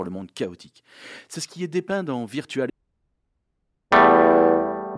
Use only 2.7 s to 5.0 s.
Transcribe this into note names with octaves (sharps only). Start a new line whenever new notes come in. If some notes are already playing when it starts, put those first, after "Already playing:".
E2 G3 A3 B3